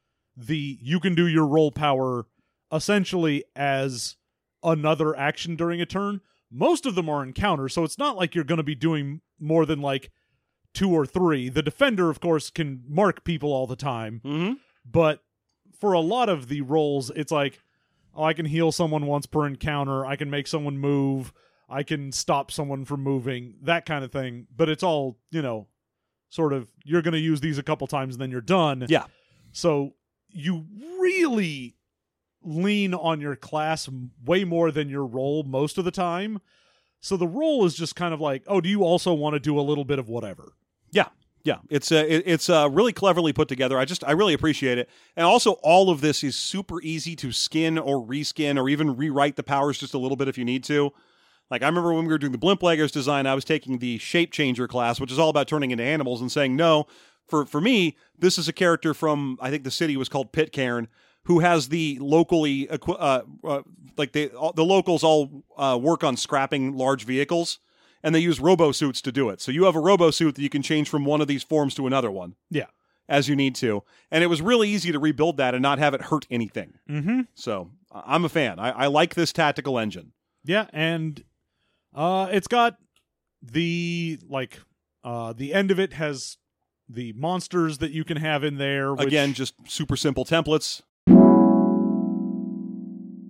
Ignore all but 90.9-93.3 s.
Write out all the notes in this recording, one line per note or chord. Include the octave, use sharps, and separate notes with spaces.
F#3 G#3 B3 C#4 E4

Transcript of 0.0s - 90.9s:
the you can do your role power essentially as another action during a turn most of them are encounters so it's not like you're going to be doing more than like two or three. The defender of course can mark people all the time. Mm-hmm. but for a lot of the roles it's like oh i can heal someone once per encounter. I can make someone move. I can stop someone from moving. That kind of thing. But it's all you know sort of you're going to use these a couple times and then you're done. Yeah. so you really lean on your class way more than your role most of the time. So the role is just kind of like oh do you also want to do a little bit of whatever Yeah. Yeah, it's uh, it, it's uh, really cleverly put together. I just I really appreciate it, and also all of this is super easy to skin or reskin or even rewrite the powers just a little bit if you need to. Like I remember when we were doing the Blimpleggers design, I was taking the Shape Changer class, which is all about turning into animals, and saying no. For for me, this is a character from I think the city was called Pitcairn, who has the locally uh, uh, like all, the locals all uh, work on scrapping large vehicles, and they use robo suits to do it. So you have a robo suit that you can change from one of these forms to another one yeah as you need to, and it was really easy to rebuild that and not have it hurt anything. mm-hmm So I'm a fan. I, I like this tactical engine. Yeah, and uh it's got the like uh the end of it has the monsters that you can have in there which, Again, just super simple templates.